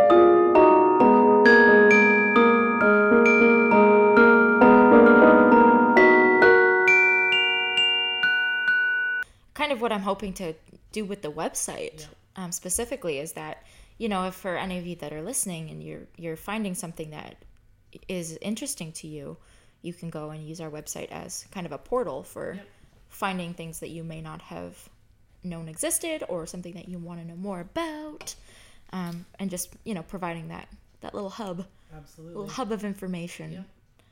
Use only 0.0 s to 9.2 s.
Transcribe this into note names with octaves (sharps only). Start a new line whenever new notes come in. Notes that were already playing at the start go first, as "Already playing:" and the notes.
Already playing: D5 F5
F4 G#4 D#6
D#4 F#4 A#5
G#3 B3 A#5
G#3
A#3 G#6
G#3
G#3 D7
A#3 D#6
G#3 F6
A#3
D7
A#3
G#3 A#5
A#3 F6
G#3 B3 A#5
A#3 D4
F6
B3 D#4
A#3 A#5
D#4 F#4 B6
F#4 A#4 F#6
D7
F7
F7
F#6
F#6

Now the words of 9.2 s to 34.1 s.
kind of what I'm hoping to do with the website Yeah. um, specifically is that you know if for any of you that are listening and you're you're finding something that is interesting to you, you can go and use our website as kind of a portal for Yep. finding things that you may not have known existed or something that you want to know more about, um, and just you know providing that that little hub, Absolutely. little hub of information, Yeah.